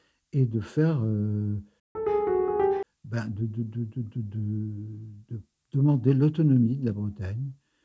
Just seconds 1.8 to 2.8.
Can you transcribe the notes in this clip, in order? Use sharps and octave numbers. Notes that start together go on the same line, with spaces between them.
A4
G#4
F#4
G#4
G4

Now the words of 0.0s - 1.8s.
et de faire, euh,